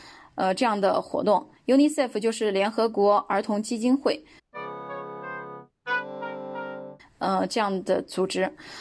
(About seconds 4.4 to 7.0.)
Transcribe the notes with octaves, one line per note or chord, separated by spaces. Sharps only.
C#3 F3 G#3 B3 D5
C#5
C5
D3 G3 C4 B4
A#4
A#4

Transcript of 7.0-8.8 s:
呃，这样的组织。